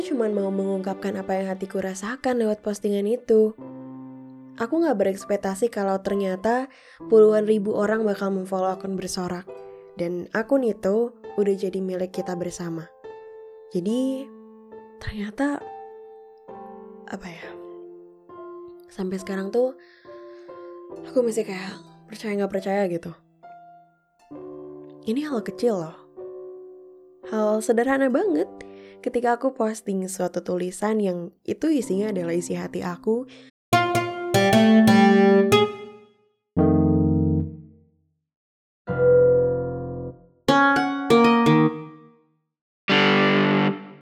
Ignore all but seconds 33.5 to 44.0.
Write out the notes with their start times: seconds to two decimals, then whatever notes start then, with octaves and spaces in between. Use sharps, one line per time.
33.73 F4
33.95 F4
34.34 G3
34.53 A3
34.87 G3
35.52 G#4
36.57 F2 D#3 A3
38.87 F1 D4 B4 F5
40.48 C#4
40.76 F#5
41.10 A#3
41.24 D#5
41.46 D#3
42.89 D3 G3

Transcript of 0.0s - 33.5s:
cuma mau mengungkapkan apa yang hatiku rasakan lewat postingan itu. Aku gak berekspektasi kalau ternyata puluhan ribu orang bakal memfollow akun bersorak. Dan akun itu udah jadi milik kita bersama. Jadi ternyata apa ya? Sampai sekarang tuh aku masih kayak percaya nggak percaya gitu. Ini hal kecil loh. Hal sederhana banget ketika aku posting suatu tulisan yang itu isinya adalah isi hati aku